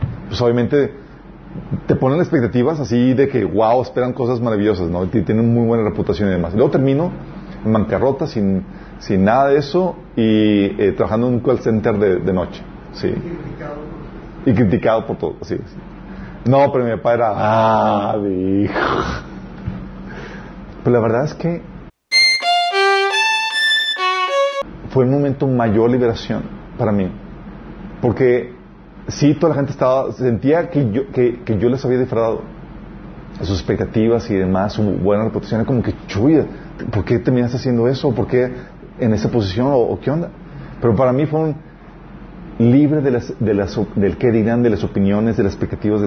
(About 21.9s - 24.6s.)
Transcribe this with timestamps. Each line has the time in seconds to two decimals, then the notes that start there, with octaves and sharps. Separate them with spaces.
22.12 C7
22.43 F5
22.73 G4
23.12 A5
23.53 A6
23.99 F#4
24.30 C#5